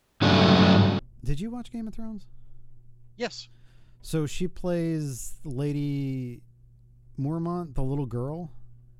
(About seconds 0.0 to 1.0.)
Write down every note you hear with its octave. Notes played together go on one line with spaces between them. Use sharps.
G2 C#3 F#3 A3 D4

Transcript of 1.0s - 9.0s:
Did you watch Game of Thrones? Yes. So she plays Lady Mormont, the little girl